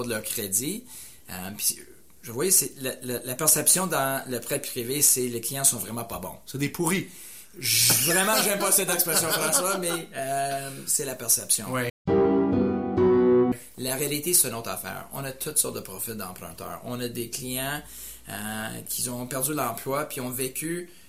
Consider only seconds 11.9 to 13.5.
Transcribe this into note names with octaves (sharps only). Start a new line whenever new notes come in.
G3 C#4 E4 G4 A#4
G3 B3 F#4
B2 F#3 B3 F#4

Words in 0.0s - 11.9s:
de leur crédit. Euh, puis, je vois, c'est la, la, perception dans le prêt privé, c'est les clients sont vraiment pas bons. C'est des pourris. Vraiment, j'aime pas cette expression, François, mais euh, c'est la perception.